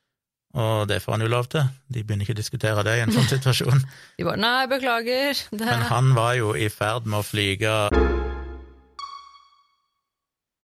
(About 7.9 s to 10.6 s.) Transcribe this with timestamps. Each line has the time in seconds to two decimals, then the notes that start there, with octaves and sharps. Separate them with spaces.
7.91 C2 C#3 F4 G#4 A4 G#5
8.99 C#6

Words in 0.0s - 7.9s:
og det får han jo lov til. De begynner ikke å diskutere det i en sånn situasjon. De bare nei, beklager. Det... Men han var jo i ferd med å flyge